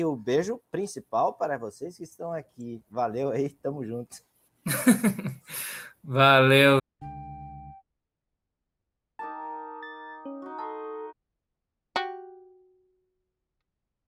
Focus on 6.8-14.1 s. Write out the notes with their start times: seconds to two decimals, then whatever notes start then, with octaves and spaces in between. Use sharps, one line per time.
7.02 C#2 D3 G5
9.19 D#4 G4 A#4 A5
9.83 A6
10.25 C#4
10.42 D#4 F#4
10.59 A4 D#5 C6 C#6
11.96 F#4 G4